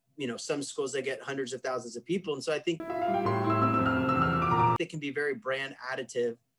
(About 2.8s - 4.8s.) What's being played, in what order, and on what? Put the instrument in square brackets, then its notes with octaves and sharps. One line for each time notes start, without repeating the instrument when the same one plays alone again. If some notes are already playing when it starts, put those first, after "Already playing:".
Already playing: [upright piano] E4
F4 E5
F5
G3
G5
A2 C6
E4
E6
C4 E6
E6
F2
F6
C3
E6
E2
F6
F3 E6
D6
A#2 A#5
D6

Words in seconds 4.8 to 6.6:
they can be very brand additive